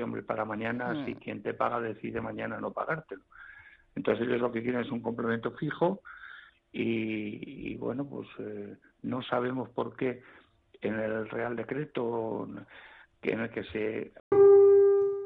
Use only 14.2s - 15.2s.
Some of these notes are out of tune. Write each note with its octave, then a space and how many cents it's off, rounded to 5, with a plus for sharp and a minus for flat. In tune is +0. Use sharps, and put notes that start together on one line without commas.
G4 +30